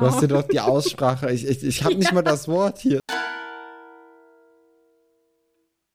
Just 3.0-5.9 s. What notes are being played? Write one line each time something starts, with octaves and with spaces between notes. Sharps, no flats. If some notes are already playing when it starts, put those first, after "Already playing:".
E4 A#4 F#5 A5